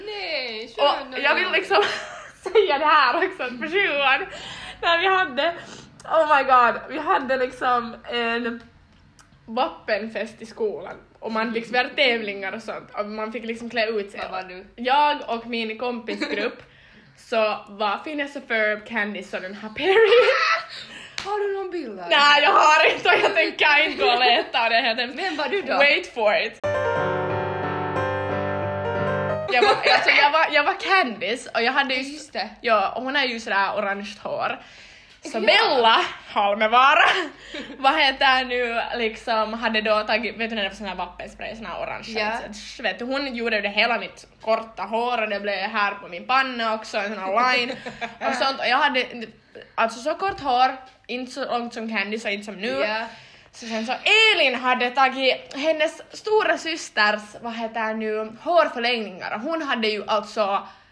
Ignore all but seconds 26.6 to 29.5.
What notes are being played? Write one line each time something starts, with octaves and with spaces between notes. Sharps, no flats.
G2 D5
C5
A#4
D3 F#3 C5
G2
D3 F#3
G2 C5
D3 G3
G2
A#4
D3 G3
C5
D#5